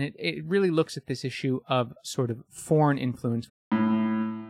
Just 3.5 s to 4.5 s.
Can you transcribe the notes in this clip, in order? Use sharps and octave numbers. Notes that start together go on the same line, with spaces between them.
A2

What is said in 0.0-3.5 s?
it, it really looks at this issue of sort of foreign influence